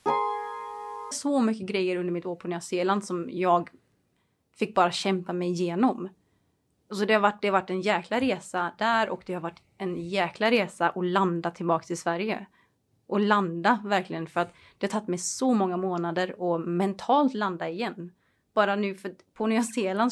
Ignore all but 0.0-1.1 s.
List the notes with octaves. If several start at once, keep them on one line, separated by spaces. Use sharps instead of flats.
G#4 A#4 G#5 C6